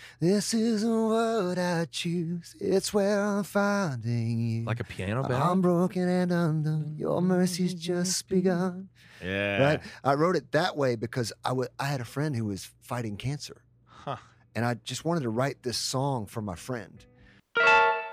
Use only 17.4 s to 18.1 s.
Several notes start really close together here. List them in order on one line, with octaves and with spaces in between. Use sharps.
A#4 E5 C#5 A5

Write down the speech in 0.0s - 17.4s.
This is I choose. It's where I'm finding you. Like a piano I'm broken and undone. Your mercy's just begun. Yeah. Right? I wrote it that way because I wa- I had a friend who was fighting cancer. Huh. and I just wanted to write this song for my friend